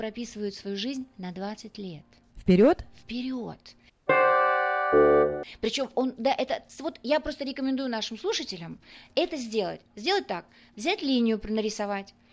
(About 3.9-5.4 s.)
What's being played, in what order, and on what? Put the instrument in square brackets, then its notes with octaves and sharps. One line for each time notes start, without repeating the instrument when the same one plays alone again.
[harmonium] G4 D5 F#5 [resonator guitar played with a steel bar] C5
[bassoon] D2